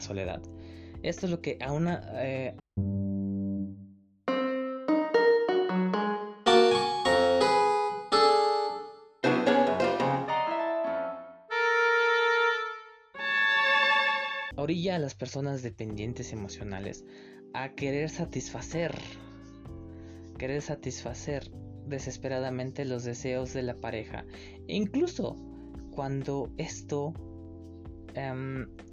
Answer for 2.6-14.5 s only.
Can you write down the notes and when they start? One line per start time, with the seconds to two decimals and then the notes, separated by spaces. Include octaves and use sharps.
2.77 G2
4.28 C4
4.88 D#4
5.14 A#4
5.48 F#4
5.69 F#3
5.94 G#3
6.46 A#3 F#4 A5 D6
6.71 G#5 C#6
7.05 F2 A#5 C#6
7.41 G#4 B4
8.12 D4 G#4 A4
9.24 F#3 B3 D4 E4 C5
9.46 B3 C#4 D4 G#4 C#5
9.67 F#2
9.80 G3 F4 C5
10.00 F2 C#3
10.28 D5 D#5 F#5 A#5 C6
10.47 E4 E5
10.59 A5
10.84 F2 C#4
11.51 A4 A#4
13.18 C#5 A5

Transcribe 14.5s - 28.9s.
orilla a las personas dependientes emocionales a querer satisfacer, querer satisfacer desesperadamente los deseos de la pareja. Incluso cuando esto, em,